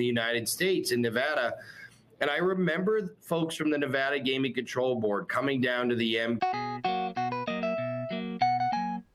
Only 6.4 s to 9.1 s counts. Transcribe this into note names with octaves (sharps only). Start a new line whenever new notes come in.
F#4
B2 G#4
F#3 A#3 F#4
B2 F#4
B4
F#3 A#3 D#5
E5
B2
F#3 A#3
B2 F#5
F#5
F#3 A#3 G#5